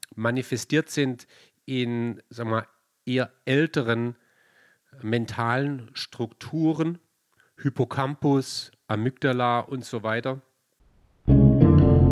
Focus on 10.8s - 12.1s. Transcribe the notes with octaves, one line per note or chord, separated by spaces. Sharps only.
C2 C#3 G#3
F2 D3 E3 A#3
F1 F2 D3